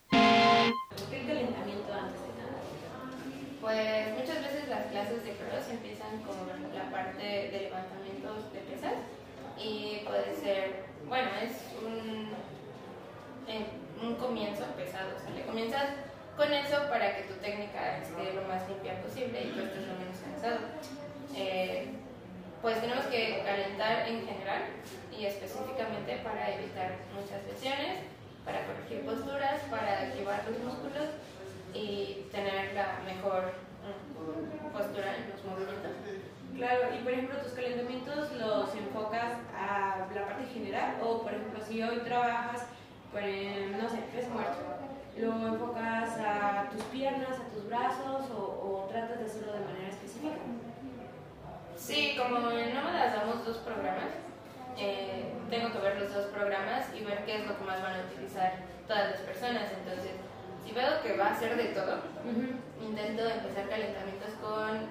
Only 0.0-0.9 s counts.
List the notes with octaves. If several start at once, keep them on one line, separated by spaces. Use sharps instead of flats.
A3 A#3 C4 G#4 F5 C6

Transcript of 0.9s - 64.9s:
¿Por qué el calentamiento antes de nada? Pues muchas veces las clases de cross empiezan con la parte de levantamientos de pesas y puede ser, bueno, es un, eh, un comienzo pesado, o sea, le comienzas con eso para que tu técnica esté lo más limpia posible y tú estés lo menos cansado. Eh, pues tenemos que calentar en general y específicamente para evitar muchas lesiones, para corregir posturas, para activar los músculos y tener la mejor mm, postura en los movimientos. Claro, y por ejemplo, tus calentamientos los enfocas a la parte general o, por ejemplo, si hoy trabajas, el, no sé, peso muerto, lo enfocas a tus piernas, a tus brazos o, o tratas de hacerlo de manera específica. Sí, como en Nómadas damos dos programas, eh, tengo que ver los dos programas y ver qué es lo que más van a utilizar todas las personas. Entonces, si veo que va a ser de todo, intento empezar calentamientos con